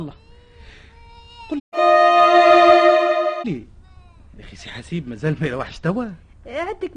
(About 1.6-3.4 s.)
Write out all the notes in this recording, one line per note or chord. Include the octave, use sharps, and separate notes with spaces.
F4 D#5